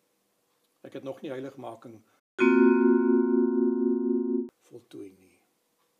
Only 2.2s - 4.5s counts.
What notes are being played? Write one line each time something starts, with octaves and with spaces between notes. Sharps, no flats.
A#3 C4 F4 F#4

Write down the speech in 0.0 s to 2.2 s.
Ek het nog nie heiligmaking